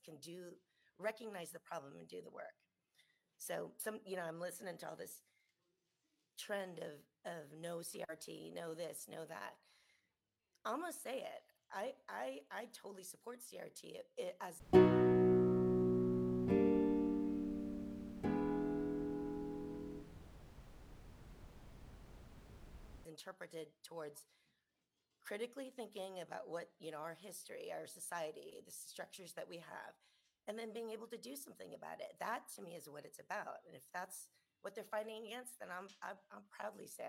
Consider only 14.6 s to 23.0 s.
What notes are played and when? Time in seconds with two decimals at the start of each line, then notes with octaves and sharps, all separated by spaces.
14.73 B2 F#3 B3 D#4 F#4
16.48 G3 A#3 D4
18.23 E3 G#3 B3 D4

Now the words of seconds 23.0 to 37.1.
interpreted towards critically thinking about what you know our history our society the structures that we have and then being able to do something about it. That to me is what it's about and if that's what they're fighting against then i'm i'm, I'm proudly say